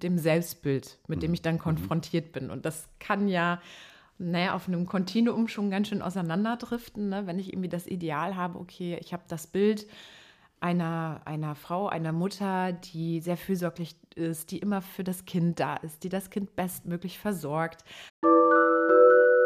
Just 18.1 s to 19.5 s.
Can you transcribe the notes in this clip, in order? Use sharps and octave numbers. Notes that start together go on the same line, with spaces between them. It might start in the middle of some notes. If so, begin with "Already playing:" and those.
E4 B4 D5 D6
F#6
E6
F#4 B4 D5 E6
F#6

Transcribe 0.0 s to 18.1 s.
dem Selbstbild, mit dem mhm. ich dann mhm. konfrontiert bin. Und das kann ja, naja, auf einem Kontinuum schon ganz schön auseinanderdriften, ne? wenn ich irgendwie das Ideal habe, okay, ich habe das Bild einer, einer Frau, einer Mutter, die sehr fürsorglich ist, die immer für das Kind da ist, die das Kind bestmöglich versorgt,